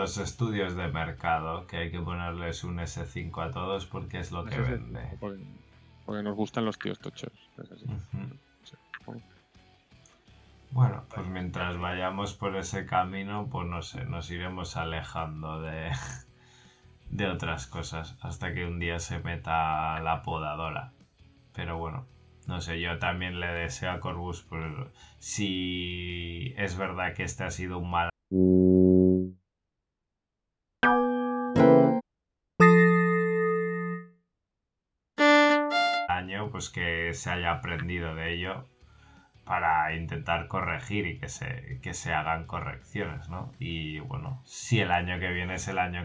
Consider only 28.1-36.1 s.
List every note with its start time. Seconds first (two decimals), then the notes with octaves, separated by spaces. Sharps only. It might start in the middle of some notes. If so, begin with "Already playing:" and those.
28.33 F#2
30.83 B3 G#5 D6 G6
31.56 C#3 E3 A#3 E4 A4 B4 C5 G5
32.60 F3 A4 D#6 A6 A#6 C7
35.18 D4
35.71 F5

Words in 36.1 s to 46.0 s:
año, pues que se haya aprendido de ello para intentar corregir y que se, que se hagan correcciones, ¿no? Y bueno, si el año que viene es el año